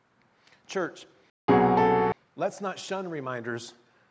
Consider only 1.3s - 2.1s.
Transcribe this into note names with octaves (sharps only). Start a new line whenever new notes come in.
C2 B2 F#3 G#4
A4